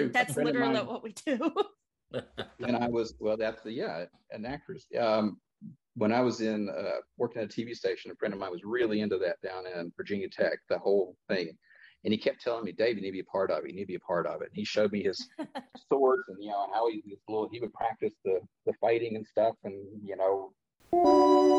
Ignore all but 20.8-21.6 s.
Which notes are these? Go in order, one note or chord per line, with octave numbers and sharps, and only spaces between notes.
F4
D4 F#4 B5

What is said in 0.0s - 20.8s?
mean that's literally mine- what we do. and I was well, that's the yeah, an actress. Um, when I was in uh, working at a TV station, a friend of mine was really into that down in Virginia Tech, the whole thing, and he kept telling me, "Dave, you need to be a part of it. You need to be a part of it." And he showed me his swords and you know how he his little he would practice the the fighting and stuff, and you know